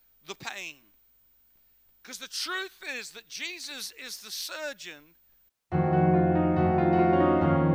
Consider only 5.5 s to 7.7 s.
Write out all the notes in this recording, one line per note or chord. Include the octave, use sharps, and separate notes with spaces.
F2 D#3 A3 C4 F#4
F#4
F4
D#4
F2 D#3 A3 C4 F#4
F4
F#4
F4
C#4
D#4
F2 D#3 A#3 C#4 F4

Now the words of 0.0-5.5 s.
the pain. Because the truth is that Jesus is the surgeon